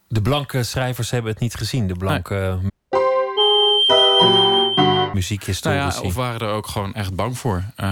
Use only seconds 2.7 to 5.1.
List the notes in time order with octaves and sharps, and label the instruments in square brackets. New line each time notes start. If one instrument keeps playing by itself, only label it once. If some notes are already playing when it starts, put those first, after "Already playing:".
[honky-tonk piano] G4 C6 [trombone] C5
[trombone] G#4 [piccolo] G7
[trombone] G4 [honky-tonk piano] B4 D#5 E5
[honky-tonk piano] A#2 F#3 B5
[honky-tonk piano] G2 D3 B6 [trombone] F#4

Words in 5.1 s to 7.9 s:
muziekhistorici. Nou ja, of waren er ook gewoon echt bang voor.